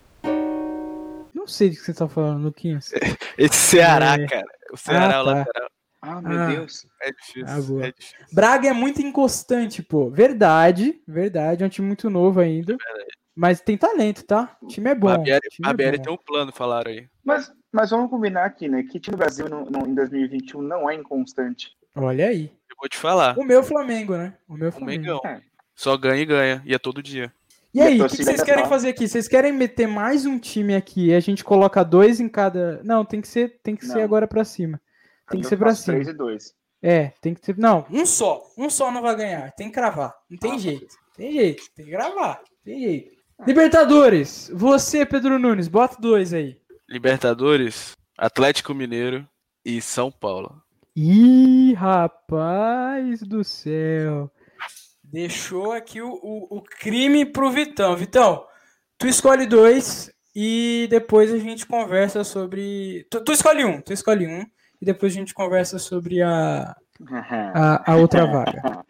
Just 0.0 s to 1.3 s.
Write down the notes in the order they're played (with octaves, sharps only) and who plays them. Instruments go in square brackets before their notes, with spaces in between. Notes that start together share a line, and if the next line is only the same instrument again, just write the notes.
[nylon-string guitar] D#4 F#4 G4 B4 C#5 D5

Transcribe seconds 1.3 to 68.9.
Não sei do que você tá falando, Luquinhas. Esse Ceará, É. cara. O Ceará Ah, é o tá. lateral. Ah, meu Ah. Deus. É difícil. Ah, boa. é difícil. Braga é muito inconstante, pô. Verdade, verdade. É um time muito novo ainda. Mas tem talento, tá? O time é bom. a BR, a é BR tem um plano, falaram aí. Mas, mas vamos combinar aqui, né? Que time do Brasil no, no- em 2021 não é inconstante. Olha aí. acabou de falar. O meu Flamengo, né? O meu O Flamengo. Mengão. É. Só ganha e ganha. E é todo dia. E E aí, o que, que vocês ainda querem fazer aqui? Vocês querem meter mais um time aqui e a gente coloca dois em cada. Não, tem que ser, tem que ser agora pra cima. Tem que Eu ser pra faço cima. 3 e 2. É, tem que ser. Não, um só. Um só não vai ganhar. Tem que cravar. Não tem Ah, jeito. Tem jeito. Tem que gravar. Tem jeito. Libertadores, você, Pedro Nunes, bota dois aí. Libertadores, Atlético Mineiro e São Paulo. Ih, rapaz do céu. Deixou aqui o, o, o crime pro Vitão. Vitão, tu escolhe dois e depois a gente conversa sobre. Tu, tu escolhe um, tu escolhe um e depois a gente conversa sobre a, a, a outra vaga.